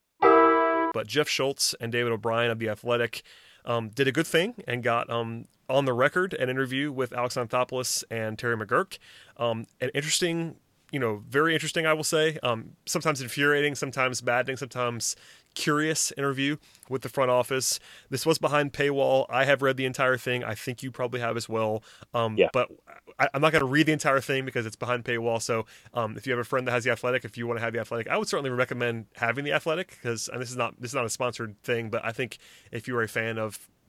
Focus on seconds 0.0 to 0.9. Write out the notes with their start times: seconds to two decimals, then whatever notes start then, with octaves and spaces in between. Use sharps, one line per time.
0.22 E4 G4 A#4 E5 F#5 G#5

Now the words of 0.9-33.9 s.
But Jeff Schultz and David O'Brien of The Athletic um, did a good thing and got um, on the record an interview with Alex Anthopoulos and Terry McGuirk. Um, an interesting you know, very interesting, I will say. Um, sometimes infuriating, sometimes maddening, sometimes curious interview with the front office. This was behind paywall. I have read the entire thing. I think you probably have as well. Um, yeah. But I, am not going to read the entire thing because it's behind paywall. So um, if you have a friend that has the athletic, if you want to have the athletic, I would certainly recommend having the athletic because and this is not this is not a sponsored thing. But I think if you are a fan of